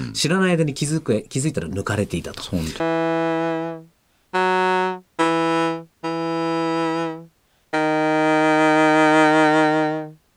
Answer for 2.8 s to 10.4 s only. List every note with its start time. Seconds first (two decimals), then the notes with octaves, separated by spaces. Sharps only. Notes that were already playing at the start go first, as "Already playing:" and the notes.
Already playing: E3
4.34 F#3
5.19 E3
6.04 E3
7.74 D#3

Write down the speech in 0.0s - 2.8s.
知らない間に気づく気づいたら抜かれていたと